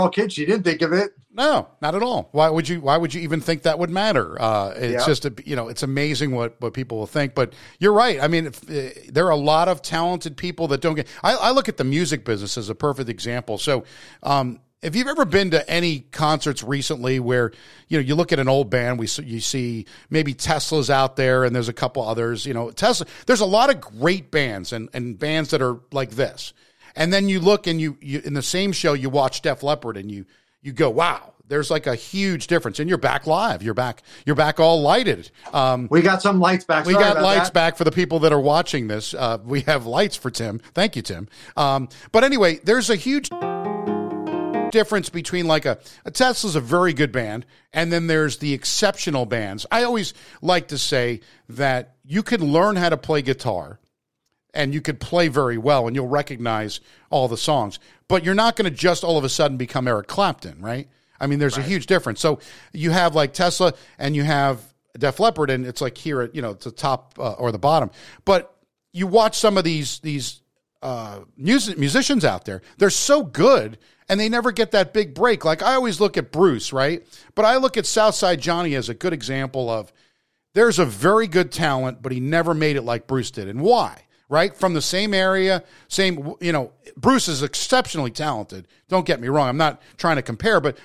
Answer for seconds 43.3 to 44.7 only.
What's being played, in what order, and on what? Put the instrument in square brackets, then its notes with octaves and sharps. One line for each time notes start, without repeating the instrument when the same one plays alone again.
[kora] F4
F3 G4
G#3
G#2 F4
G#2
D#4
F3 F4
G#3 A#3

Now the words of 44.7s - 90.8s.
difference between like a, a Tesla's a very good band, and then there's the exceptional bands. I always like to say that you can learn how to play guitar and you could play very well and you'll recognize all the songs, but you're not going to just all of a sudden become Eric Clapton, right? I mean, there's a huge difference. So you have like Tesla and you have Def Leppard, and it's like here at you know the top uh, or the bottom. But you watch some of these these uh, music musicians out there; they're so good, and they never get that big break. Like I always look at Bruce, right? But I look at Southside Johnny as a good example of there's a very good talent, but he never made it like Bruce did. And why? Right? From the same area, same, you know, Bruce is exceptionally talented. Don't get me wrong. I'm not trying to compare, but